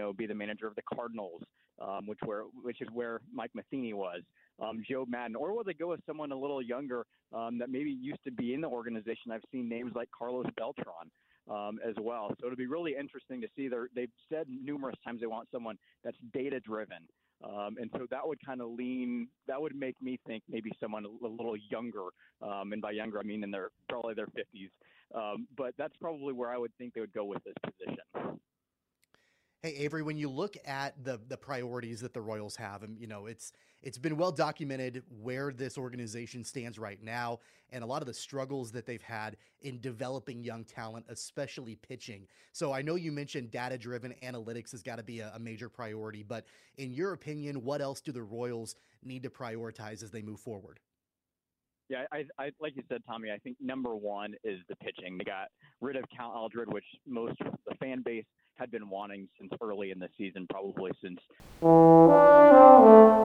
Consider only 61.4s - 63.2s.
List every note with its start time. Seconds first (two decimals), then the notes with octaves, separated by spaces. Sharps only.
61.63 E3
62.07 D4
62.51 C4
62.80 A3